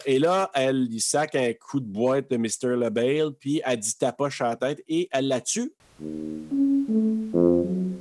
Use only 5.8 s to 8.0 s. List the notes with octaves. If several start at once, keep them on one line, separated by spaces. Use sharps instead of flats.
D#2
C#4
A3
F2
F#3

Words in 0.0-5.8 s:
Et là, elle lui sac un coup de boîte de Mr. LaBelle, puis elle dit tapoche à la tête et elle la tue.